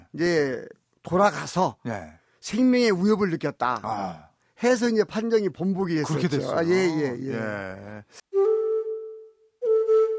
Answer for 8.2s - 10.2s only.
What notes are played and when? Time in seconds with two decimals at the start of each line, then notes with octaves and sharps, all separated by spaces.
8.33 G4
8.45 A4
9.62 B4
9.66 A4
9.86 A4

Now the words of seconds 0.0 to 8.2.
이제 돌아가서 네. 생명의 위협을 느꼈다. 아. 해서 이제 판정이 번복이 됐었죠. 그렇게 됐어요. 아, 예, 예, 예. 예.